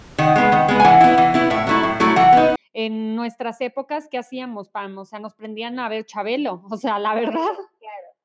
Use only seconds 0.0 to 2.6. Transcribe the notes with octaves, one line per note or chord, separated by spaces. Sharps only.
D#3 F#5
G#3 B3
D#3
G#3 B3
G#5
E3 F#5
B3 E4
E3
B3 E4
A2 E5
F#3 A3 E4
A2
F#3 A3 E4
E3 F#5
B3 D#4